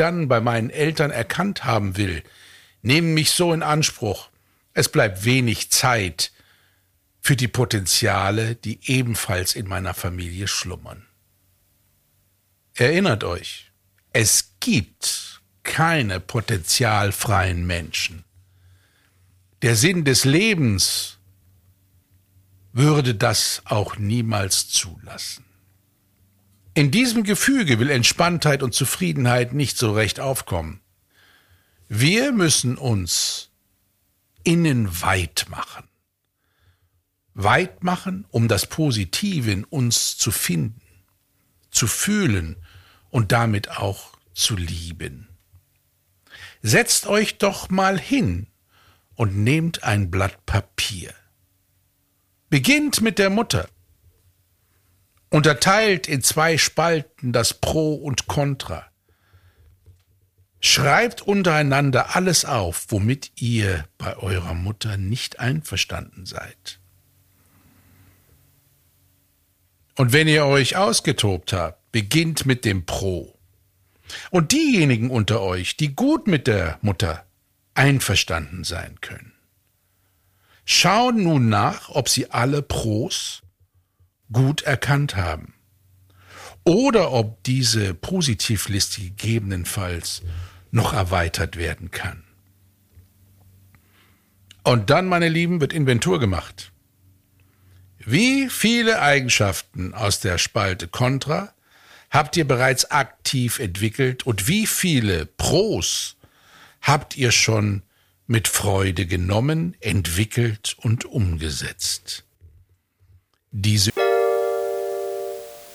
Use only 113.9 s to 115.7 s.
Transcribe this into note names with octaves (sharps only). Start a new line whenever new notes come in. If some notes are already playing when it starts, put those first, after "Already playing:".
G4 A#4 D5 F5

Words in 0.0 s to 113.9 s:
dann bei meinen Eltern erkannt haben will, nehmen mich so in Anspruch. Es bleibt wenig Zeit für die Potenziale, die ebenfalls in meiner Familie schlummern. Erinnert euch, es gibt keine potenzialfreien Menschen. Der Sinn des Lebens würde das auch niemals zulassen. In diesem Gefüge will Entspanntheit und Zufriedenheit nicht so recht aufkommen. Wir müssen uns innen weit machen weit machen, um das Positive in uns zu finden, zu fühlen und damit auch zu lieben. Setzt euch doch mal hin und nehmt ein Blatt Papier. Beginnt mit der Mutter. Unterteilt in zwei Spalten das Pro und Contra. Schreibt untereinander alles auf, womit ihr bei eurer Mutter nicht einverstanden seid. Und wenn ihr euch ausgetobt habt, beginnt mit dem Pro. Und diejenigen unter euch, die gut mit der Mutter einverstanden sein können, schauen nun nach, ob sie alle Pros gut erkannt haben. Oder ob diese Positivliste gegebenenfalls noch erweitert werden kann. Und dann, meine Lieben, wird Inventur gemacht. Wie viele Eigenschaften aus der Spalte Contra habt ihr bereits aktiv entwickelt und wie viele Pros habt ihr schon mit Freude genommen, entwickelt und umgesetzt? Diese